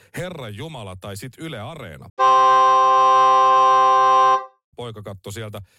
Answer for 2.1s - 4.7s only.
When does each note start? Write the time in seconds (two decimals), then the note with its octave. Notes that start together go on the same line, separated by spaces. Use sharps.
2.19 G4 C5